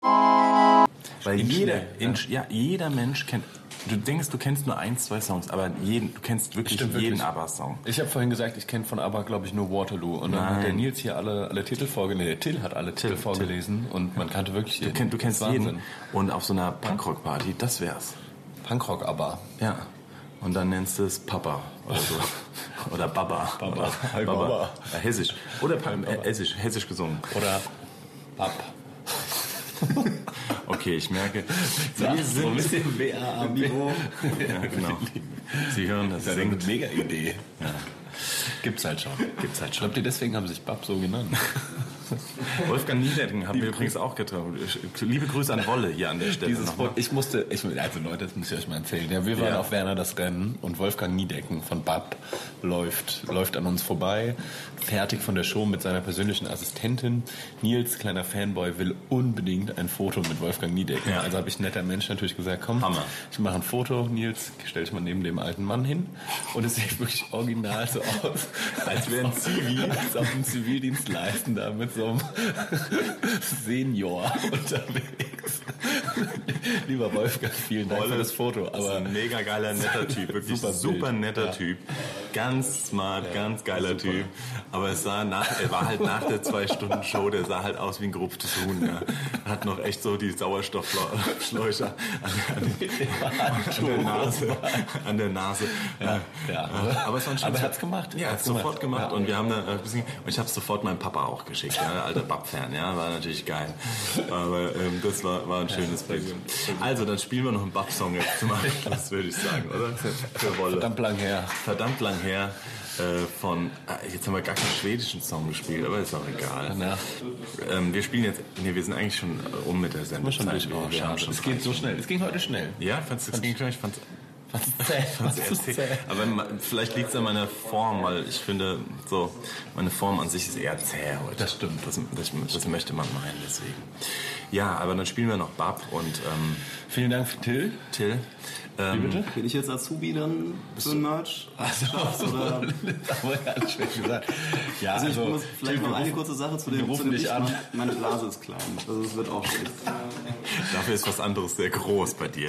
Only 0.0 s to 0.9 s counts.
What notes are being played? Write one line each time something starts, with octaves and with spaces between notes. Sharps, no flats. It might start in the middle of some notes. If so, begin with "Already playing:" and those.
G#3 C4 E4 C6
C6
B5
B5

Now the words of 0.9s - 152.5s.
Weil In jeder, schnell, in, ja. jeder Mensch kennt, du denkst, du kennst nur ein, zwei Songs, aber jeden, du kennst wirklich Stimmt jeden. ABBA-Song. Ich habe vorhin gesagt, ich kenne von ABBA, glaube ich, nur Waterloo. Und dann Nein. hat der Nils hier alle, alle Titel vorgelesen. Der Till hat alle Titel Till, vorgelesen und man kannte wirklich Du, jeden. kenn, du kennst ist jeden. Wahnsinn. Und auf so einer Punkrock-Party, das wär's. Punkrock ABBA. Ja. Und dann nennst du es Papa oder so. Oder Baba. Baba. Oder Hi, Baba. Ja, hessisch. Oder Baba. äh, hessisch, hessisch gesungen. Oder Bab. Okay, ich merke, So wir ein sind... bisschen WAA-Niveau. Ja, genau. Sie hören, das Das ist eine mega Idee. Gibt's halt schon. Gibt's halt Ich schon. glaube, deswegen haben sich Bab so genannt. Wolfgang Niedecken haben wir übrigens auch getroffen. Liebe Grüße an Wolle hier an der Stelle. Dieses. Wort, ich musste, ich, also Leute, das muss ich euch mal erzählen. Ja, wir waren Ja. auf Werner das Rennen und Wolfgang Niedecken von BAP läuft, läuft an uns vorbei, fertig von der Show mit seiner persönlichen Assistentin. Nils, kleiner Fanboy, will unbedingt ein Foto mit Wolfgang Niedecken. Ja. Also habe ich netter Mensch natürlich gesagt, komm, Hammer. ich mache ein Foto, Nils, stell dich mal neben dem alten Mann hin. Und es sieht wirklich original so aus, als wäre ein Zivil, als ob ein Zivildienstleistender mit so einem Senior unterwegs. Lieber Wolfgang, vielen Dank für das Foto. Das ist Aber ein mega geiler, netter Typ. Wirklich Super super, netter Ja. Typ. Ganz smart, ganz geiler Typ. Aber es sah nach, er war halt nach der Zwei-Stunden-Show, der sah halt aus wie ein gerupftes Huhn. Ja. Hat noch echt so die Sauerstoffschläuche an, an, an, der Nase. An der Nase. Ja, ja. Aber es war ein schönes- Aber er hat's gemacht. Ja, er hat Hat's sofort gemacht. gemacht. Ja. Und wir haben da ein bisschen, und ich habe sofort meinem Papa auch geschickt, ja, alter Bab-Fan, ja, war natürlich geil. Aber ähm, das war, war ein schönes Bild. Also, dann spielen wir noch einen Bab-Song jetzt zum Abschluss, würde ich sagen, oder? Für Wolle. verdammt lang her. Verdammt lang her. Äh, von, ah, jetzt haben wir gar keinen schwedischen Song gespielt, aber ist auch egal. Danach. Ähm, wir spielen jetzt, nee, wir sind eigentlich schon äh, um mit der Sendung. Schon durch. Oh, wir haben schon Es geht so schnell. Es ging heute schnell. ja, fandst du es ging? Fand's? Was ist zäh? aber vielleicht liegt es an meiner Form, weil ich finde, so, meine Form an sich ist eher zäh heute. Das stimmt. Das, das, das möchte man meinen, deswegen. Ja, aber dann spielen wir noch Bab und ähm, Vielen Dank, Till. Till. Ähm, bitte? Bin ich jetzt Azubi dann für ein Merch? Also, Oder? das wurde ganz schlecht gesagt. Ja, Also, ich muss Till, vielleicht noch eine rufen- kurze Sache zu dem, zu rufen dem dich Licht an. Meine Blase ist klein. Also es wird auch schlecht. Dafür ist was anderes sehr groß bei dir.